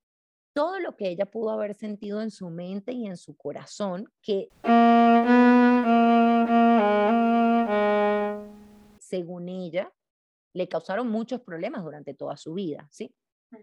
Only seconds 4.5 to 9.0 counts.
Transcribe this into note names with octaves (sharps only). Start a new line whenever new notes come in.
A#3
B3
A#3
A#3
G#3
A#3
G#3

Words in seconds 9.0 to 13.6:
según ella le causaron muchos problemas durante toda su vida, ¿sí?